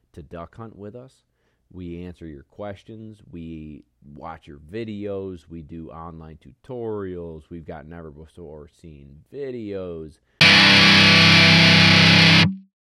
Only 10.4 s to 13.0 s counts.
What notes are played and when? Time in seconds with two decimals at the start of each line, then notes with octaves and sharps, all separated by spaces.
10.41 G2 E3